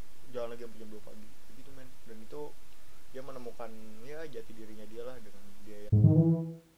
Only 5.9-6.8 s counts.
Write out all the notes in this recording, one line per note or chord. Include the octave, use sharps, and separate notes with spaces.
G#2
D#3
E3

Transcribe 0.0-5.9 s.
jalan lagi sampai jam 2 pagi. Begitu men. Dan itu dia menemukan ya jati dirinya dia lah dengan dia